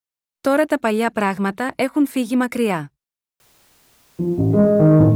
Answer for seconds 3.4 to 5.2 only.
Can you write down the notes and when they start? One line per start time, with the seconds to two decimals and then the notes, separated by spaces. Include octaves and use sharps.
4.19 F3
4.38 A1
4.53 G#3
4.79 D#3
4.99 A2